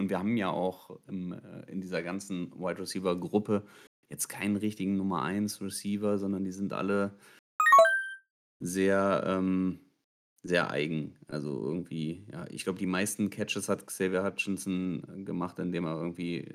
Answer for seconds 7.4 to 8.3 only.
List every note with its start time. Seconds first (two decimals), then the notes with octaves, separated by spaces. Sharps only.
7.60 D#6
7.66 A#6
7.72 C#6
7.79 E5
7.85 G6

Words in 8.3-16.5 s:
sehr, ähm, sehr eigen. Also irgendwie, ja, ich glaube, die meisten Catches hat Xavier Hutchinson gemacht, indem er irgendwie